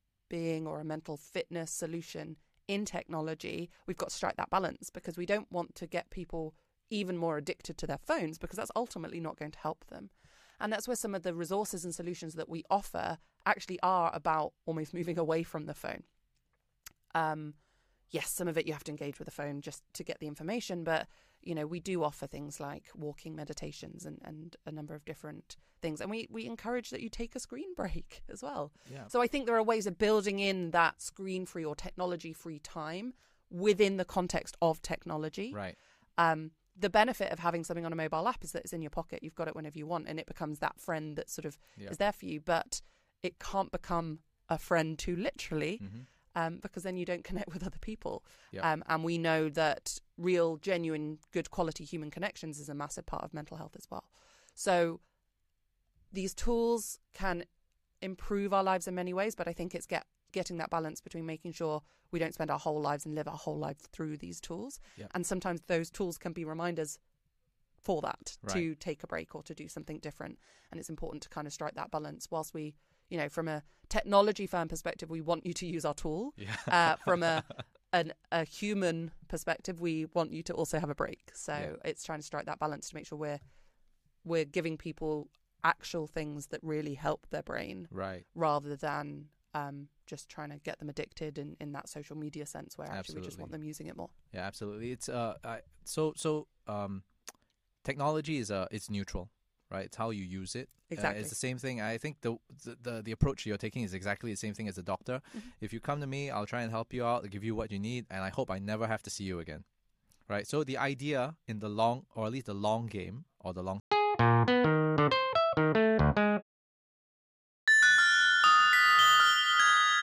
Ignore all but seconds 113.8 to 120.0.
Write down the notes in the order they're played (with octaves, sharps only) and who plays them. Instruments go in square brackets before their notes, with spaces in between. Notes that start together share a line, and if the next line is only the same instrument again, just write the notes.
[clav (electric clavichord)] G#4
A#2
B3
D#3
D3
C5
E5
D#3
A3
D2
G#3
[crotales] A6
F#6
F6
D#6
B6
G7
F6
G#6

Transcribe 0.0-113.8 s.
being or a mental fitness solution in technology, we've got to strike that balance because we don't want to get people even more addicted to their phones because that's ultimately not going to help them. And that's where some of the resources and solutions that we offer actually are about almost moving away from the phone. Um, yes, some of it you have to engage with the phone just to get the information, but you know, we do offer things like walking meditations and, and a number of different things. And we, we encourage that you take a screen break as well. Yeah. So I think there are ways of building in that screen free or technology free time within the context of technology. Right. Um, the benefit of having something on a mobile app is that it's in your pocket. You've got it whenever you want, and it becomes that friend that sort of Yeah. is there for you. But it can't become a friend too literally, Mhm. um, because then you don't connect with other people. Yeah. Um, and we know that real, genuine, good quality human connections is a massive part of mental health as well. So these tools can improve our lives in many ways, but I think it's get getting that balance between making sure we don't spend our whole lives and live our whole lives through these tools. Yeah. And sometimes those tools can be reminders for that to take a break or to do something different. And it's important to kind of strike that balance whilst we, you know, from a technology firm perspective, we want you to use our tool. Yeah. Uh, from a an, a human perspective, we want you to also have a break. So Yeah. it's trying to strike that balance to make sure we're we're giving people actual things that really help their brain Right. rather than um, just trying to get them addicted in, in that social media sense where actually we just want them using it more. Yeah, absolutely. It's uh, I, so so um, technology is uh, it's neutral, right? It's how you use it. Uh, Exactly. it's the same thing. I think the, the the the approach you're taking is exactly the same thing as a doctor. Mm-hmm. If you come to me, I'll try and help you out, give you what you need, and I hope I never have to see you again. Right. So the idea in the long, or at least the long game, or the long